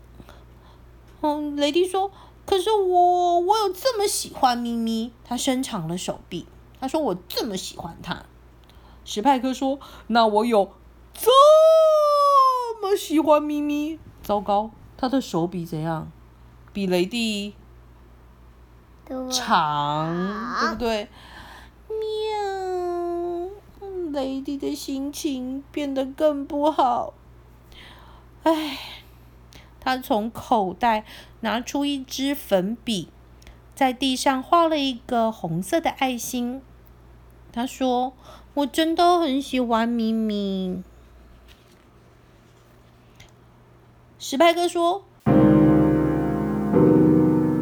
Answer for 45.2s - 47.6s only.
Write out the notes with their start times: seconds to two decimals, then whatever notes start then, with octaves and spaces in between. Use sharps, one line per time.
45.26 C#2 C3 D#3 G3 C4
46.73 F2 C3 D#3 F#3 B3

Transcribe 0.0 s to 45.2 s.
嗯，雷迪说：“可是我，我有这么喜欢咪咪。”他伸长了手臂，他说：“我这么喜欢他。”史派克说：“那我有这么喜欢咪咪。”糟糕，他的手比怎样？比雷蒂长，对不对？喵！雷蒂的心情变得更不好。唉，他从口袋拿出一支粉笔，在地上画了一个红色的爱心。他说：“我真的很喜欢咪咪。”史派克说